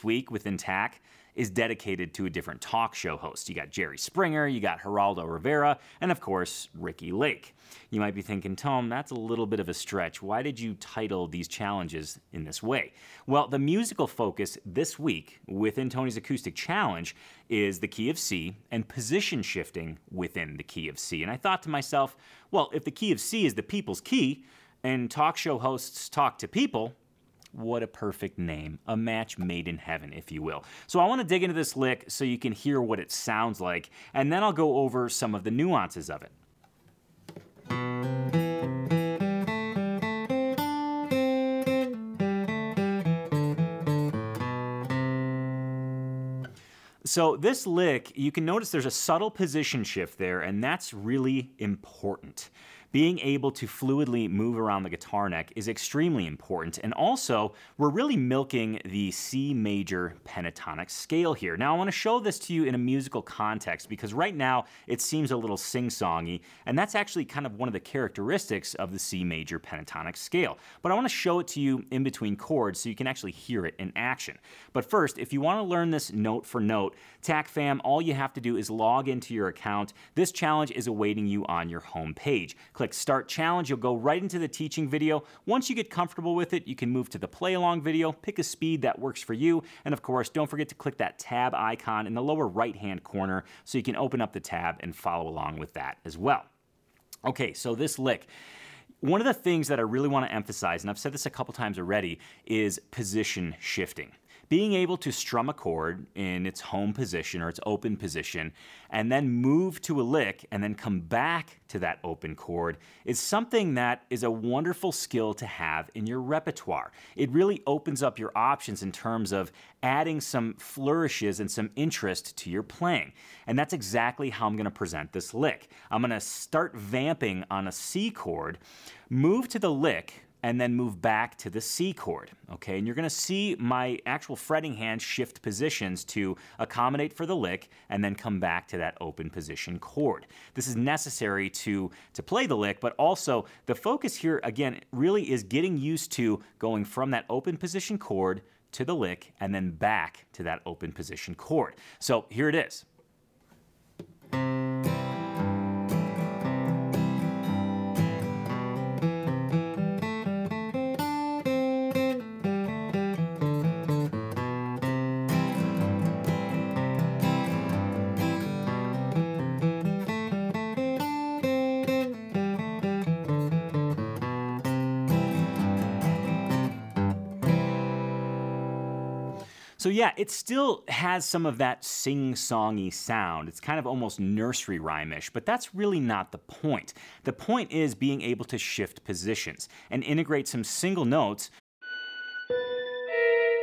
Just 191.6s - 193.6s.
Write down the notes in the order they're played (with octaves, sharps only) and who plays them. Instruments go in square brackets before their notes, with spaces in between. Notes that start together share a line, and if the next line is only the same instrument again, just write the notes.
[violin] F#6
[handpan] B4 [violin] A6
[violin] A#4 E5